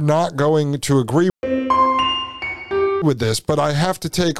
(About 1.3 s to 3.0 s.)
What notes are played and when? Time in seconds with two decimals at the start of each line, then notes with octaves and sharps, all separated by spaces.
1.43 C4
1.70 C6
1.99 F7
2.42 C#7
2.71 G4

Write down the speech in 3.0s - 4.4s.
with this. But I have to take